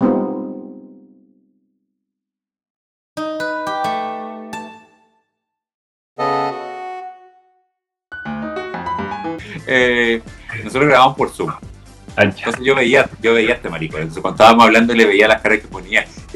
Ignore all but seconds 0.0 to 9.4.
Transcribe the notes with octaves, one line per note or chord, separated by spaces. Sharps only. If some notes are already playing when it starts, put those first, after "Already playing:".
G3 G#3 B3 C4 D#4 F4
D#4
B4
G4
A3
A5
C#3 B3 A4 D#5
F#4
F#6
D2
D#4
F#4
F2
B5
G2
G#5
E3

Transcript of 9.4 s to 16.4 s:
Eh, nosotros grabábamos por Zoom. Entonces yo veía, yo veía a este marico. Entonces cuando estábamos hablando le veía las caras que ponía.